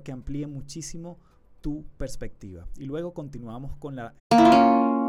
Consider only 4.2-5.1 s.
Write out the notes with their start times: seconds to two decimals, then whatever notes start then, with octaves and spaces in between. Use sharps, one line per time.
4.31 A#3
4.38 E4
4.45 F4
4.52 C#4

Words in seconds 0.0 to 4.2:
que amplíe muchísimo tu perspectiva. Y luego continuamos con la